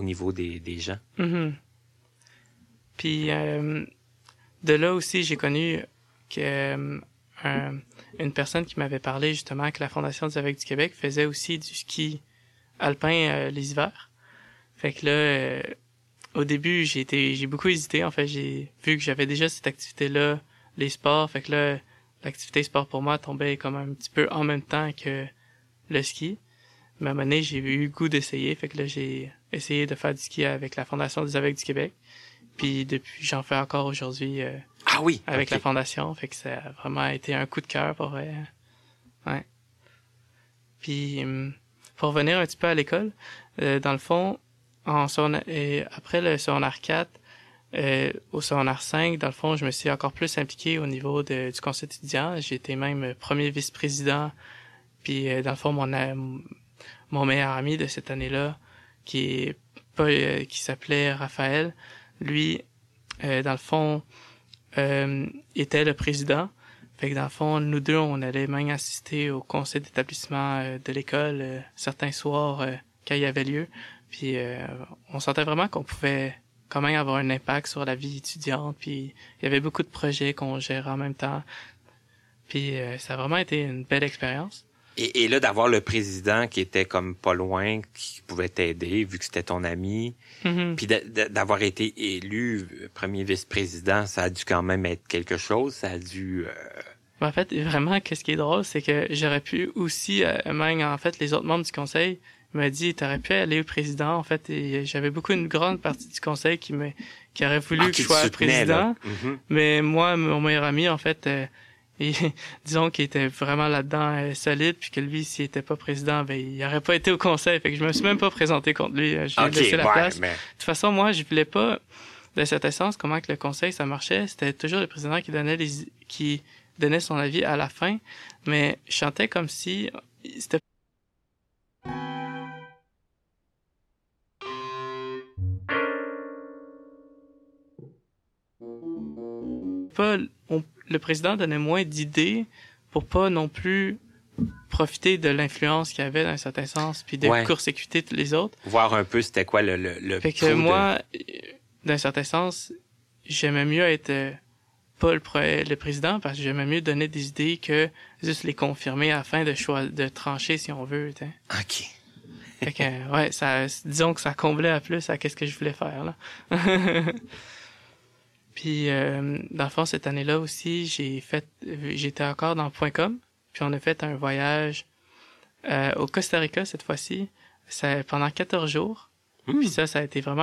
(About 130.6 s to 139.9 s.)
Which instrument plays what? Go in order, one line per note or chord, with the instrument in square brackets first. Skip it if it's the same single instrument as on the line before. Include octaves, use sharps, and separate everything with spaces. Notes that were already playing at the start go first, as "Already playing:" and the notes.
[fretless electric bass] D#3 B3 [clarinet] C4 [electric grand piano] F#4 G#5 [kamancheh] B4 G5
[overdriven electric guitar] G4 C6
[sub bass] F#2
[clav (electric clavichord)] C#4 D4 A4 A#4 C5 D#5
[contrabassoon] A#2
E3
D2
A#2
B1
F#2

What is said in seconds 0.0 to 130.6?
niveau des, des gens. Mhm. Puis euh, de là aussi, j'ai connu que euh, un- une personne qui m'avait parlé justement que la Fondation des aveugles du Québec faisait aussi du ski alpin les hivers. Fait que là, au début, j'ai été, j'ai beaucoup hésité. En fait, j'ai vu que j'avais déjà cette activité-là, les sports. Fait que là, l'activité sport pour moi tombait comme un petit peu en même temps que le ski. Mais à un moment donné, j'ai eu le goût d'essayer. Fait que là, j'ai essayé de faire du ski avec la Fondation des aveugles du Québec. Puis depuis, j'en fais encore aujourd'hui euh, Ah oui, avec la Fondation. Fait que ça a vraiment été un coup de cœur pour vrai. Ouais. Puis, hum, pour revenir un petit peu à l'école, euh, dans le fond, en et après le secondaire 4, euh, au secondaire 5, dans le fond, je me suis encore plus impliqué au niveau du conseil étudiant. J'ai été même euh, premier vice-président. Puis, euh, dans le fond, mon, mon meilleur ami de cette année-là, qui est pas, euh, qui s'appelait Raphaël, lui, euh, dans le fond, euh, était le président. Fait que dans le fond, nous deux, on allait même assister au conseil d'établissement euh, de l'école euh, certains soirs euh, quand il y avait lieu. Puis euh, on sentait vraiment qu'on pouvait quand même avoir un impact sur la vie étudiante. Puis il y avait beaucoup de projets qu'on gérait en même temps. Puis euh, ça a vraiment été une belle expérience. Et, et là, d'avoir le président qui était comme pas loin, qui pouvait t'aider, vu que c'était ton ami, Mhm. puis d'a- d'a- d'avoir été élu premier vice-président, ça a dû quand même être quelque chose. Ça a dû... euh, En fait, vraiment, qu'est-ce qui est drôle, c'est que j'aurais pu aussi, euh, même en fait, les autres membres du conseil m'ont dit, t'aurais pu aller au président, en fait, et j'avais beaucoup une grande partie du conseil qui me, qui aurait voulu ah, que je sois président, Mhm. mais moi, mon meilleur ami, en fait, euh, disons qu'il était vraiment là-dedans euh, solide, puis que lui, s'il était pas président, ben, il aurait pas été au conseil, fait que je me suis même pas présenté contre lui, euh, j'ai Ok, laissé la ouais, place. mais- De toute façon, moi, je voulais pas, de cet essence, comment que le conseil, ça marchait. C'était toujours le président qui donnait les, qui donnait son avis à la fin. Mais je chantais comme si, c'était